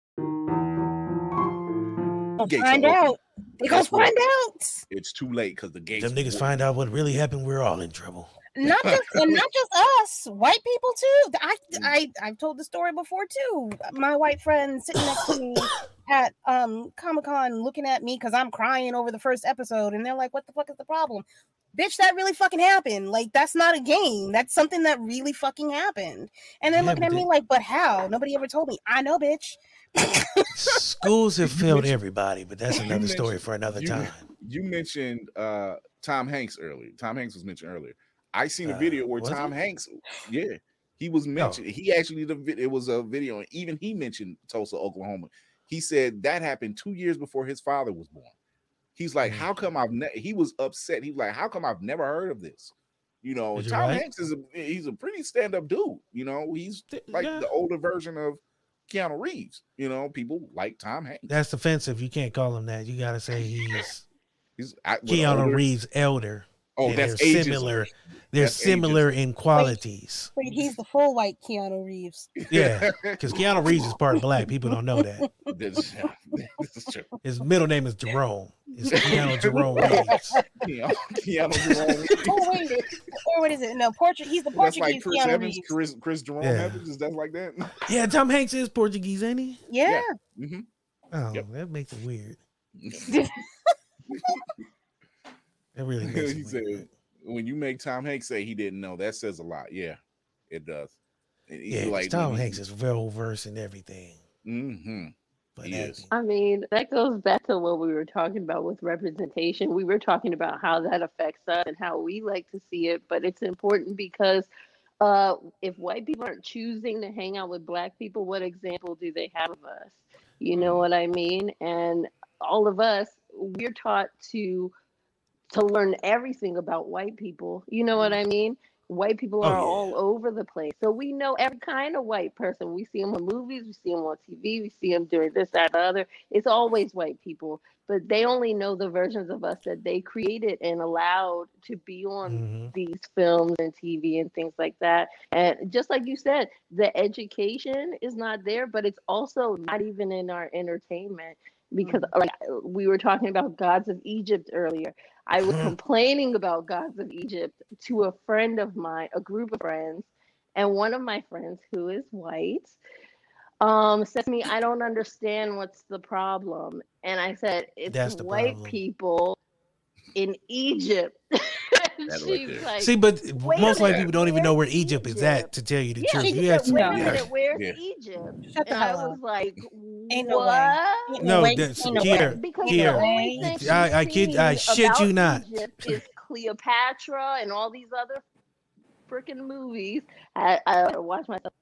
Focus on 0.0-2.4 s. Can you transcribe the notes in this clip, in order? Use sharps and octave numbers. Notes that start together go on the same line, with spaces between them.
D#3
E2
E2
F3
C#6
F3 C6
A2
F3